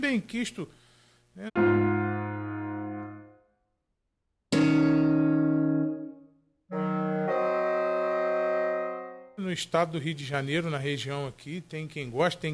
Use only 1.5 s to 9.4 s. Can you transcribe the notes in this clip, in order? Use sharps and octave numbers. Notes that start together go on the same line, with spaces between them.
G#2 F4
D#3 C#4
D#3 F#3
F#3 C4 C5 D#5